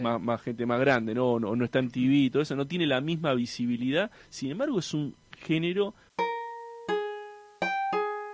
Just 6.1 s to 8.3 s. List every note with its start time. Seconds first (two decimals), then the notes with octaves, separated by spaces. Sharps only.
6.19 A#4
6.89 G#4
7.62 G5
7.93 G#4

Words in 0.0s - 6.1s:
más, gente más grande, ¿no? ¿no? No está en TV, todo eso, no tiene la misma visibilidad. Sin embargo, es un género